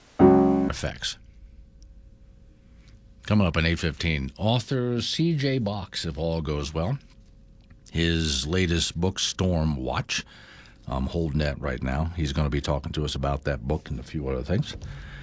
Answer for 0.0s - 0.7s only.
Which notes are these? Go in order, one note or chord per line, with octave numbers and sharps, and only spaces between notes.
C#2 C#3 F#3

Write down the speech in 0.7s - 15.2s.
effects. Coming up in 815, author C.J. Box, if all goes well. His latest book, Storm Watch. I'm holding that right now. He's going to be talking to us about that book and a few other things.